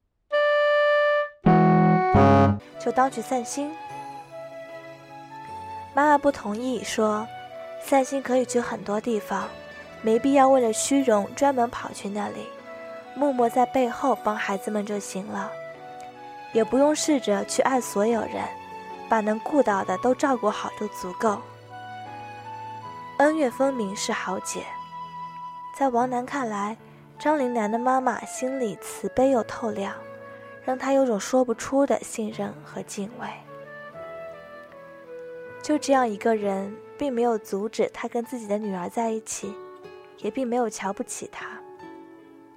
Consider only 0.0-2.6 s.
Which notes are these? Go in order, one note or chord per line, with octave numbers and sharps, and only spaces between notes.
D5
E3 G#3 F#4
G2 C#3 G#3